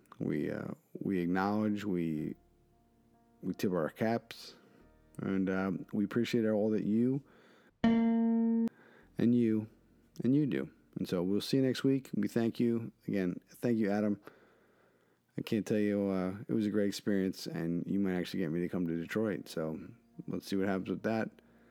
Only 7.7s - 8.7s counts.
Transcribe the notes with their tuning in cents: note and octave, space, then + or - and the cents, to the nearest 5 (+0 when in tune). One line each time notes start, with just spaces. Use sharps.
A#3 -35